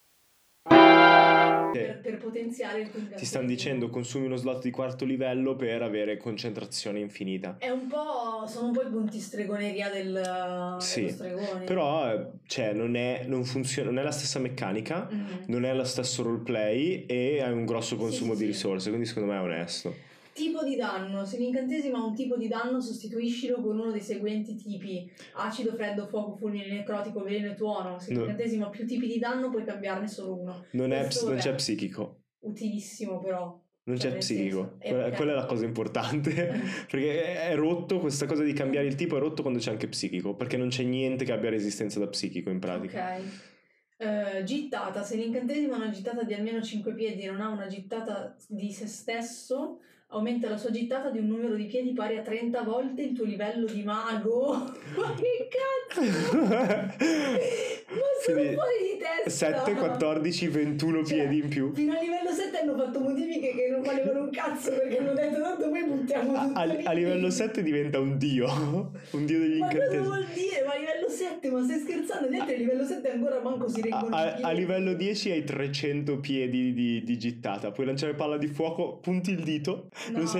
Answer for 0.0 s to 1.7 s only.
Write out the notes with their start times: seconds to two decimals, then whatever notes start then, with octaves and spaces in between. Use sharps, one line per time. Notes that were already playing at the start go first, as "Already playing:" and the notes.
0.71 E3 G3 E4 F#4 C#5 F5 G5 D#6